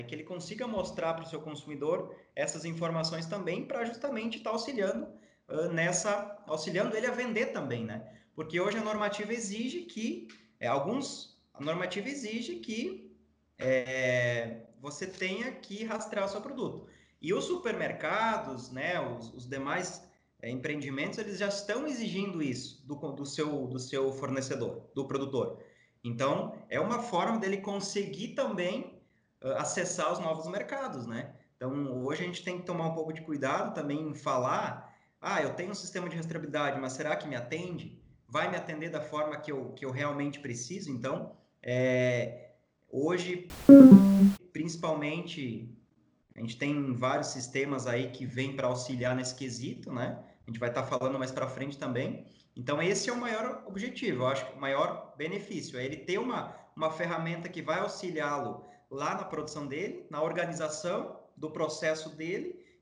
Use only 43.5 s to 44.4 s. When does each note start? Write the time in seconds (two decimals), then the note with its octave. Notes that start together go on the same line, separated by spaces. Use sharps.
43.69 C#4
43.80 C4
43.91 G3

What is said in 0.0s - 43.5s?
Que ele consiga mostrar para o seu consumidor essas informações também para justamente estar tá auxiliando uh, nessa, auxiliando ele a vender também, né? Porque hoje a normativa exige que é, alguns a normativa exige que é, você tenha que rastrear o seu produto. E os supermercados, né, os, os demais é, empreendimentos, eles já estão exigindo isso do, do, seu, do seu fornecedor, do produtor. Então, é uma forma dele conseguir também uh, acessar os novos mercados, né? Então, hoje a gente tem que tomar um pouco de cuidado também em falar, ah, eu tenho um sistema de rastreabilidade, mas será que me atende? Vai me atender da forma que eu, que eu realmente preciso? Então, é, hoje,